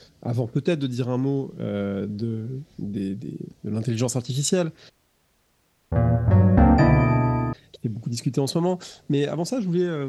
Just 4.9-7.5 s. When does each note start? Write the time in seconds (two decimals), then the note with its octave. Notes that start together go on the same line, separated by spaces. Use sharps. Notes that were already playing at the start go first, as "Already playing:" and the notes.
5.92 E2 A#2
6.28 G2 F#3
6.57 C#2 F#2 A#3 C4 D4
6.78 B2 D3 E4 D#5 A5 D7